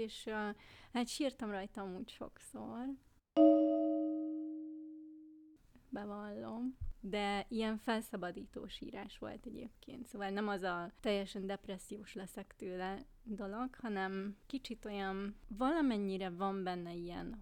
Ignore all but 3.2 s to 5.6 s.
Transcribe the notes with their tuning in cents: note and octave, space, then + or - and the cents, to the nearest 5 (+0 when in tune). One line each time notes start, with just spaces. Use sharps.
D#4 +0 C#5 +35 E5 +20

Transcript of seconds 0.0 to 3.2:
és uh, hát sírtam rajtam úgy sokszor,